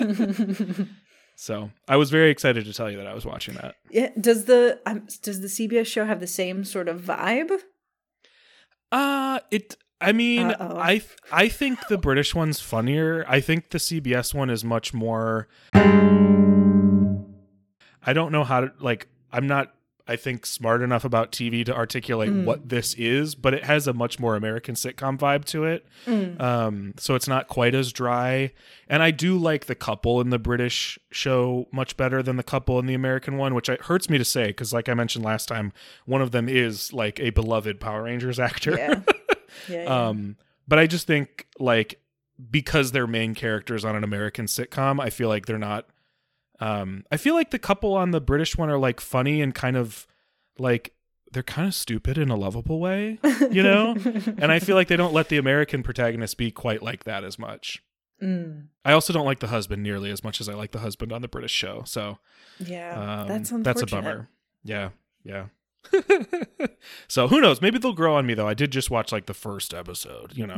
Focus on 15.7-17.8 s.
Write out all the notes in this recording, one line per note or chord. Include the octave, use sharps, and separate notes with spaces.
G2 G3 G#3